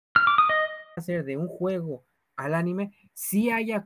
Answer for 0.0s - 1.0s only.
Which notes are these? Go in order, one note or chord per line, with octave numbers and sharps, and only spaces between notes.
F6
D6
D#6
D#5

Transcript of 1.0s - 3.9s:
hacer de un juego al anime, sí haya